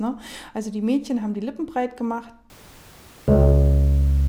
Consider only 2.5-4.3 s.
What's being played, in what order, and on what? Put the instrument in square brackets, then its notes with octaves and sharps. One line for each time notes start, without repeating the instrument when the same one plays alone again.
[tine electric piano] C#2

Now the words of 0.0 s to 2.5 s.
Ne? Also die Mädchen haben die Lippen breit gemacht,